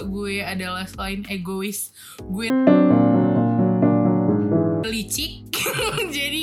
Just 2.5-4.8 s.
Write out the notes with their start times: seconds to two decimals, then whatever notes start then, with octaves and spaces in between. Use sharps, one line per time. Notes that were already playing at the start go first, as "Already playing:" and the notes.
Already playing: C4
2.67 F#3 D4
2.90 A#2
3.13 F#3
3.36 A#2
3.59 F#3
3.82 A#2 D4
4.05 F#3
4.28 G#2
4.51 E3 G#3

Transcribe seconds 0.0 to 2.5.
gue adalah selain egois gue